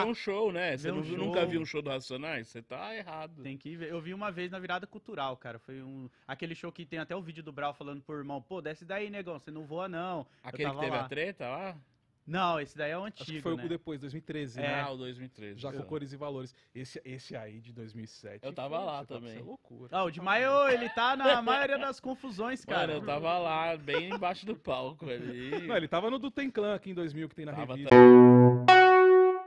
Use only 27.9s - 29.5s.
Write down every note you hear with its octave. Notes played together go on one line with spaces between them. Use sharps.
B2
F#4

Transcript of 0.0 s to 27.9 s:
Vê um show, né? Você um nunca viu um show do Racionais? Você tá errado. Tem que ver. Eu vi uma vez na virada cultural, cara. Foi um. Aquele show que tem até o vídeo do Brau falando pro irmão, pô, desce daí, negão, você não voa, não. Aquele que teve lá. a treta lá? Não, esse daí é o Acho antigo. que foi né? o depois, 2013, É. né? Ah, o 2013. Já com é. cores e valores. Esse, esse aí de 2007. Eu tava lá tá- também. Isso é loucura. Ah, o de Maio, ele tá na maioria das confusões, cara. Mano, eu tava lá, bem embaixo do palco ali. Não, ele tava no do Tem Clan aqui em 2000, que tem na Tava revista.